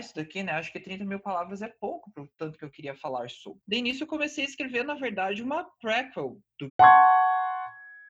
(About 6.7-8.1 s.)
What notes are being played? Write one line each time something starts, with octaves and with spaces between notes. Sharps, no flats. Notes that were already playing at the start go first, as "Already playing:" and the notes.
F#5 A5 C6 C#6 G#6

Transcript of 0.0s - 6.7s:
isso daqui, né? Acho que 30 mil palavras é pouco pro tanto que eu queria falar sobre. De início eu comecei a escrever, na verdade, uma prequel do